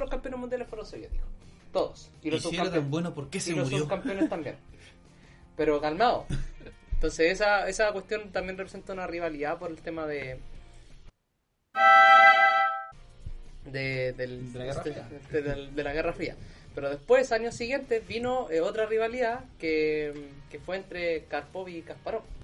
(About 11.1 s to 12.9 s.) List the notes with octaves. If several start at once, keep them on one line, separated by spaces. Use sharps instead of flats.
E5 G5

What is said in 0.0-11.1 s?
los campeones mundiales fueron soviéticos. Todos. Y si tan bueno, ¿por qué se y los murió? subcampeones también. Pero calmado. Entonces esa, esa cuestión también representa una rivalidad por el tema de